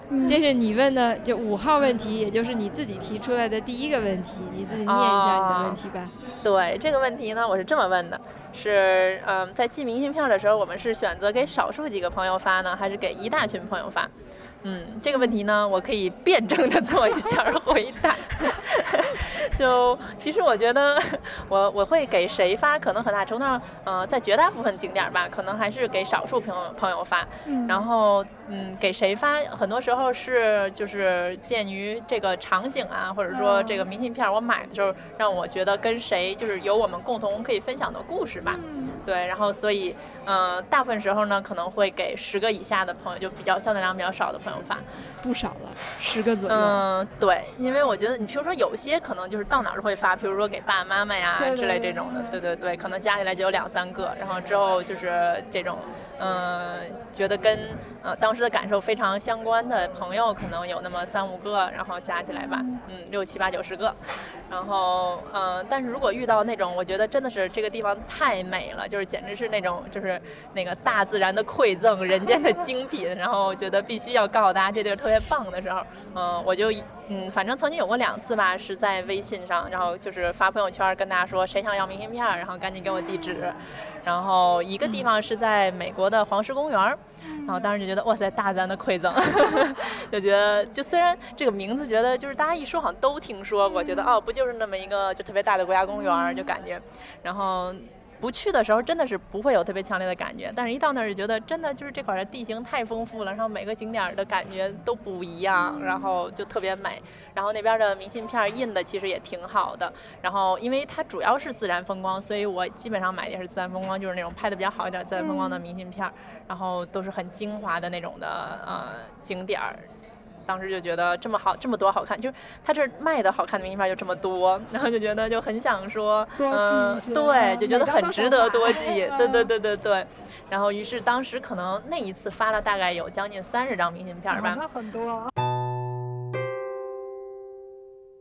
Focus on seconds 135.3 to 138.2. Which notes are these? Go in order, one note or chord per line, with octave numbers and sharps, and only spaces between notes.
B2 A5
G4 C5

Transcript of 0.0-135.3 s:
这是你问的，就五号问题，也就是你自己提出来的第一个问题，你自己念一下你的问题吧。对，这个问题呢，我是这么问的：是嗯，在寄明信片的时候，我们是选择给少数几个朋友发呢，还是给一大群朋友发？嗯，这个问题呢，我可以辩证的做一下 回答。就其实我觉得，我我会给谁发，可能很大程度上，呃，在绝大部分景点吧，可能还是给少数朋友朋友发。然后，嗯，给谁发，很多时候是就是鉴于这个场景啊，或者说这个明信片我买的时候，让我觉得跟谁就是有我们共同可以分享的故事吧。对，然后所以，嗯，大部分时候呢，可能会给十个以下的朋友，就比较相对量比较少的朋友想法。不少了，十个左右。嗯，对，因为我觉得你比如说有些可能就是到哪儿都会发，比如说给爸爸妈妈呀之类这种的，对对对，可能加起来就有两三个，然后之后就是这种，嗯，觉得跟呃当时的感受非常相关的朋友，可能有那么三五个，然后加起来吧，嗯，六七八九十个，然后嗯，但是如果遇到那种我觉得真的是这个地方太美了，就是简直是那种就是那个大自然的馈赠，人间的精品，然后我觉得必须要告诉大家这地儿特。特别棒的时候，嗯，我就嗯，反正曾经有过两次吧，是在微信上，然后就是发朋友圈跟大家说谁想要明信片，然后赶紧给我地址。然后一个地方是在美国的黄石公园，然后当时就觉得哇塞，大自然的馈赠，就觉得就虽然这个名字觉得就是大家一说好像都听说过，觉得哦不就是那么一个就特别大的国家公园，就感觉，然后。不去的时候真的是不会有特别强烈的感觉，但是一到那儿就觉得真的就是这块的地形太丰富了，然后每个景点的感觉都不一样，然后就特别美。然后那边的明信片印的其实也挺好的，然后因为它主要是自然风光，所以我基本上买的也是自然风光，就是那种拍的比较好一点自然风光的明信片，然后都是很精华的那种的呃景点儿。当时就觉得这么好，这么多好看，就是他这卖的好看的明信片就这么多， 然后就觉得就很想说， 嗯，对，就觉得很值得多寄，对对对对对。然后，于是当时可能那一次发了大概有将近三十张明信片吧，那很多。